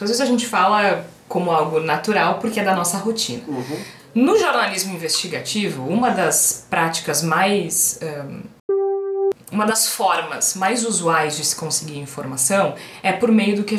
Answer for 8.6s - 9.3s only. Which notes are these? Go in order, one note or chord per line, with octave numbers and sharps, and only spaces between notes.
G4